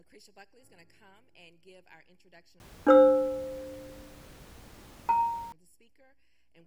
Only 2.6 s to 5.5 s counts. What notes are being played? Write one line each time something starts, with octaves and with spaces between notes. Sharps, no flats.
D4 C5 E6
A#5